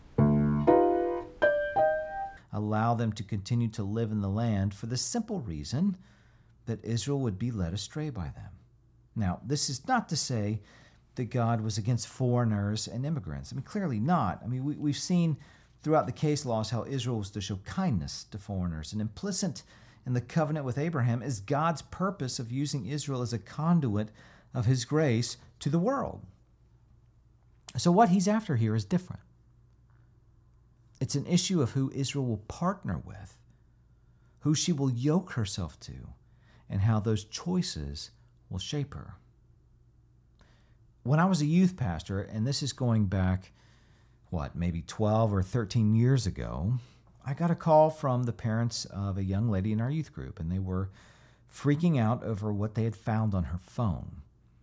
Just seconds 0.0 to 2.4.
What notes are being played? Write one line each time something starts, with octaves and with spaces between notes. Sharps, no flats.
D2
D#4 F4 G4 B4
D5 G6
D#5 G5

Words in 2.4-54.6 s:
allow them to continue to live in the land for the simple reason that Israel would be led astray by them. Now, this is not to say that God was against foreigners and immigrants. I mean, clearly not. I mean, we, we've seen throughout the case laws how Israel was to show kindness to foreigners, and implicit and the covenant with Abraham is God's purpose of using Israel as a conduit of his grace to the world. So, what he's after here is different. It's an issue of who Israel will partner with, who she will yoke herself to, and how those choices will shape her. When I was a youth pastor, and this is going back, what, maybe 12 or 13 years ago, I got a call from the parents of a young lady in our youth group, and they were freaking out over what they had found on her phone.